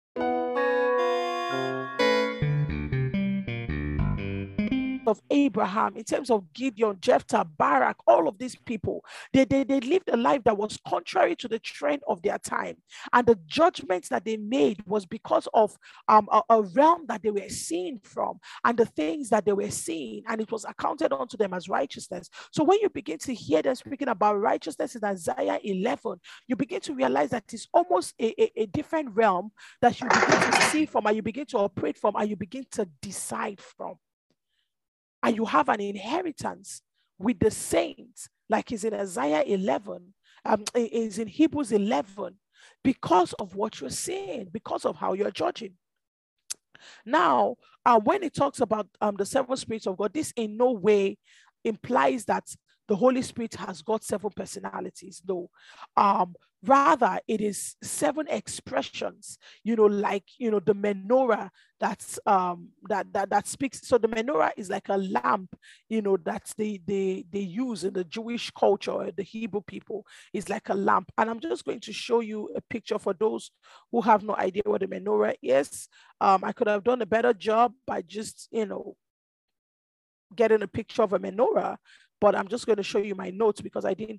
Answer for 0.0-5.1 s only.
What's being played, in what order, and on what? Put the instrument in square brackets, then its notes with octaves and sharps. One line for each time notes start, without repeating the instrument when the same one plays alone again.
[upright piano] B3 F#5 [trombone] E4
[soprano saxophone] C#4 [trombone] B4 [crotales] C#6 G#6 A#6
[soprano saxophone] F4
[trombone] C3 [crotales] F6
[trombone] A3 [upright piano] C#4 [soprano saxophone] B4 [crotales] A#6 C7 C#7
[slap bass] D3
D2
C3
G3
A#2
D2
G1
G2
G#3
C4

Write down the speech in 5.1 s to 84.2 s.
of Abraham, in terms of Gideon, Jephthah, Barak, all of these people. They, they, they lived a life that was contrary to the trend of their time. And the judgments that they made was because of um, a, a realm that they were seen from and the things that they were seeing, and it was accounted unto them as righteousness. So when you begin to hear them speaking about righteousness in Isaiah 11, you begin to realize that it's almost a, a, a different realm that you begin to see from and you begin to operate from and you begin to decide from. And you have an inheritance with the saints, like is in Isaiah 11, um, is in Hebrews 11, because of what you're seeing, because of how you're judging. Now, uh, when it talks about um, the seven spirits of God, this in no way implies that the Holy Spirit has got seven personalities. No, um, rather it is seven expressions. You know, like you know the menorah that's um that that that speaks. So the menorah is like a lamp. You know that's they they they use in the Jewish culture, the Hebrew people is like a lamp. And I'm just going to show you a picture for those who have no idea what a menorah is. Um, I could have done a better job by just you know getting a picture of a menorah but I'm just going to show you my notes because I didn't